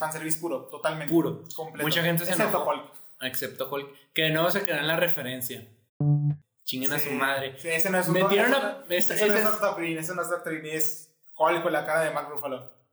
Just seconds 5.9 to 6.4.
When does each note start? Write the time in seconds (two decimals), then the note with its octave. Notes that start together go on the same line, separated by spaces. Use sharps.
6.00 D3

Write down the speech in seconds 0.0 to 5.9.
Fanservice puro, totalmente. Puro. Completo. Mucha gente se Excepto enojó. Hulk. Excepto Hulk. Que de nuevo se quedó en la referencia.